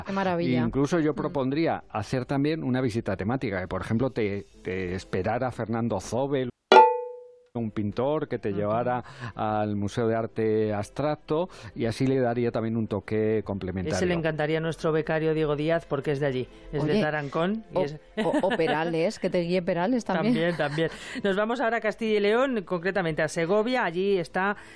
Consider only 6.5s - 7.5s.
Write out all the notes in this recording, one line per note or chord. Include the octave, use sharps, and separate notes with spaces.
A#4 B4 A5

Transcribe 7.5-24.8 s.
un pintor, que te llevara al Museo de Arte Abstracto y así le daría también un toque complementario. Ese le encantaría a nuestro becario Diego Díaz porque es de allí, es de Tarancón. o, Perales, que te guíe Perales también. También, también. Nos vamos ahora a Castilla y León, concretamente a Segovia allí está,